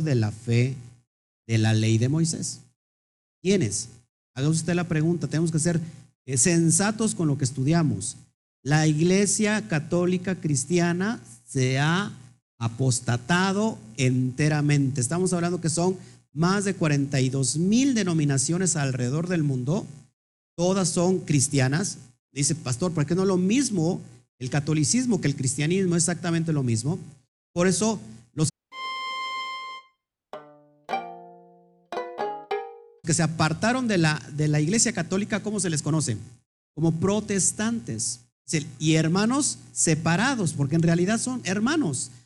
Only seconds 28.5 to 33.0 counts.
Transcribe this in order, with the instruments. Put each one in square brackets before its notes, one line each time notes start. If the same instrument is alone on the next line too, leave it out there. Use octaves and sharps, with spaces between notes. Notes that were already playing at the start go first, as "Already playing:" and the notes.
[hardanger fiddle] C6
[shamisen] D3
F3 A#3 G5
F4 B4
D#3 C#4 G#4
G#4 A#4 G5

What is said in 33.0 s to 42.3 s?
que se apartaron de la, de la iglesia católica, ¿cómo se les conoce? Como protestantes. Y hermanos separados, porque en realidad son hermanos.